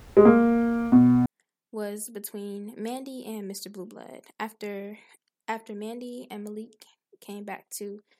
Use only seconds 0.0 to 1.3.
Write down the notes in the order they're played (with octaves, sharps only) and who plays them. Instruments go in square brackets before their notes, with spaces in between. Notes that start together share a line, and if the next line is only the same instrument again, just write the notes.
[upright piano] G#3
A#3
B2